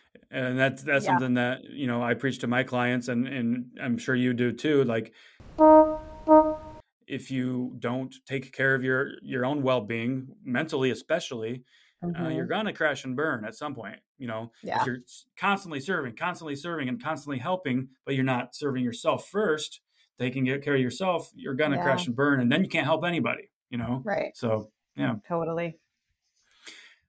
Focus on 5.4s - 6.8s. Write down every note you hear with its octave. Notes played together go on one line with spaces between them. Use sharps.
D#4
D#4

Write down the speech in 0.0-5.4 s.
and that's that's Yeah. something that you know I preach to my clients, and and I'm sure you do too. Like